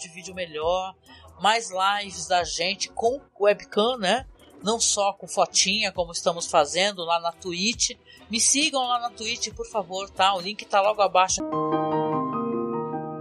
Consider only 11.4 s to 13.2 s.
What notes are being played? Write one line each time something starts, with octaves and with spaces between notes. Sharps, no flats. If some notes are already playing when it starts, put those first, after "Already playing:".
Already playing: D#4
D#3 C6
D#4 G5
D#3 A#5
C3 C6
A#3 D#6
F4 C6
D#3 A#5
D#4 G5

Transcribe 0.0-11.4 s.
de vídeo melhor, mais lives da gente com webcam, né? Não só com fotinha, como estamos fazendo lá na Twitch, me sigam lá na Twitch, por favor, tá? O link tá logo abaixo